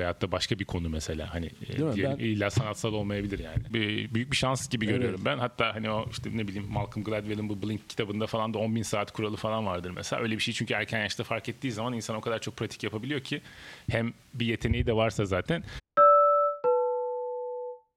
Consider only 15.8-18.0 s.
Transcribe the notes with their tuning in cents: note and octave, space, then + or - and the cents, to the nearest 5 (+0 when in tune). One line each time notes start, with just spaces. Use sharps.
D5 -20 E6 +0
B4 +0 A5 -5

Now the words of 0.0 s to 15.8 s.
veyahut da başka bir konu mesela hani e, diyelim, ben... illa sanatsal olmayabilir yani. Bir, büyük bir şans gibi evet. görüyorum ben. Hatta hani o işte ne bileyim Malcolm Gladwell'in bu Blink kitabında falan da 10 bin saat kuralı falan vardır mesela. Öyle bir şey çünkü erken yaşta fark ettiği zaman insan o kadar çok pratik yapabiliyor ki hem bir yeteneği de varsa zaten